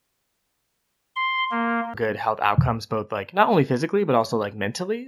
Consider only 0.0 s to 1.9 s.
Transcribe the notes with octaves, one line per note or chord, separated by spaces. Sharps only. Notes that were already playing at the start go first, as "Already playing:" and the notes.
C6
A#3